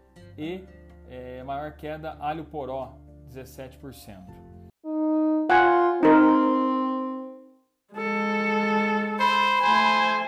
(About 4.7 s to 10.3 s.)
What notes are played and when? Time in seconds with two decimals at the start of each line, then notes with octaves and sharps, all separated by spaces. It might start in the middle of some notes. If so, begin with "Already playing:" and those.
4.85 D#4
5.50 F4 F#5 G#5
6.03 C4 D#4 A#4
7.94 G#3 A4
9.20 C5 B5
9.62 A3 C5 G#5